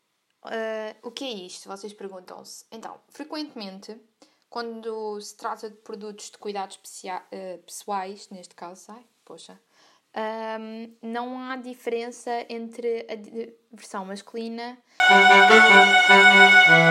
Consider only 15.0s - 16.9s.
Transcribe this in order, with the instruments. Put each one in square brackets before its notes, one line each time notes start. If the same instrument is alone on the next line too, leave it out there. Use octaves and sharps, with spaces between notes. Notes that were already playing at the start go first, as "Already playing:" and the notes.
Already playing: [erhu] F#5
[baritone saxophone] G3
G3
[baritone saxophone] A3 [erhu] F#5
[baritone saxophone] G3
G3
G3
E3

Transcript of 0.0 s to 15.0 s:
Uh, o que é isto? Vocês perguntam-se. Então, frequentemente, quando se trata de produtos de cuidados uh, pessoais, neste caso, ai, poxa, um, não há diferença entre a versão masculina